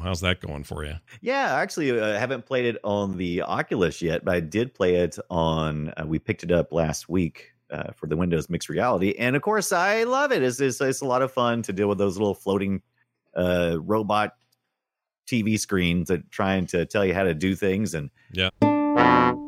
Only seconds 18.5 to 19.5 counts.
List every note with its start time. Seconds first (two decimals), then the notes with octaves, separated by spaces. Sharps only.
18.62 D4
18.97 F2 B2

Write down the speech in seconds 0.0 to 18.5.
How's that going for you? Yeah, actually, uh, I haven't played it on the Oculus yet, but I did play it on. Uh, we picked it up last week uh, for the Windows Mixed Reality, and of course, I love it. It's, it's, it's a lot of fun to deal with those little floating uh, robot TV screens that trying to tell you how to do things and Yeah.